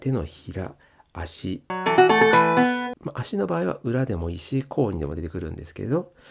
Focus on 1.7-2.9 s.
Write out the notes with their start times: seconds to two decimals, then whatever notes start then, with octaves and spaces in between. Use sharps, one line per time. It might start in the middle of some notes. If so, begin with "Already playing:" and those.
Already playing: F#3
1.86 E3 A4
1.98 F#4
2.09 A3 A4
2.21 A4
2.33 E3 B4
2.57 B3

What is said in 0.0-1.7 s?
手のひら、足。